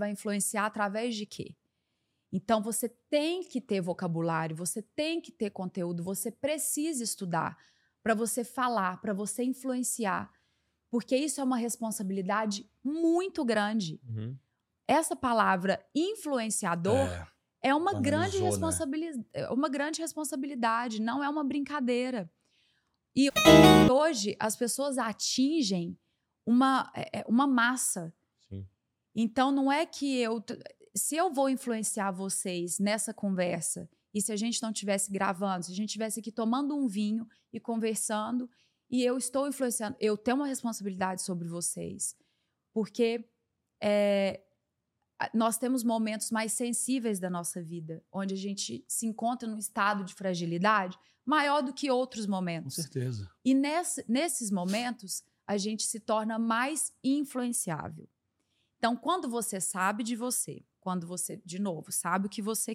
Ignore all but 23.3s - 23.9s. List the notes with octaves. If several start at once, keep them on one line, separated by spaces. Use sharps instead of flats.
D#5
D#2 D#3 G#3 E4 E5
F#4 F#5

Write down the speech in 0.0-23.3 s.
vai influenciar através de quê? Então você tem que ter vocabulário, você tem que ter conteúdo, você precisa estudar para você falar, para você influenciar, porque isso é uma responsabilidade muito grande. Uhum. Essa palavra influenciador é é uma grande, responsabilidade, né? uma grande responsabilidade, não é uma brincadeira. E